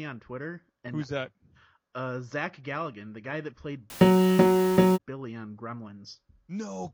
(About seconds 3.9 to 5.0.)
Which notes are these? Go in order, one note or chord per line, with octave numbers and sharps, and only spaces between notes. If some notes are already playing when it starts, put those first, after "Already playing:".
F#3
F#3
F#3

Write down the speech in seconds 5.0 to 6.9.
Billy on Gremlins. No